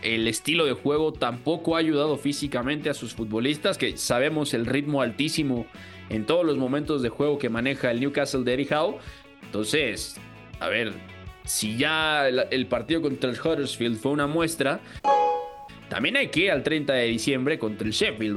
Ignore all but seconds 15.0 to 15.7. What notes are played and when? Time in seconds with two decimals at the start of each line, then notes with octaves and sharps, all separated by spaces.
15.04 G#4
15.07 C#5
15.11 B4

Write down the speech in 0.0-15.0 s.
El estilo de juego tampoco ha ayudado físicamente a sus futbolistas, que sabemos el ritmo altísimo en todos los momentos de juego que maneja el Newcastle de Eddie Howe. Entonces, a ver, si ya el, partido contra el Huddersfield fue una muestra,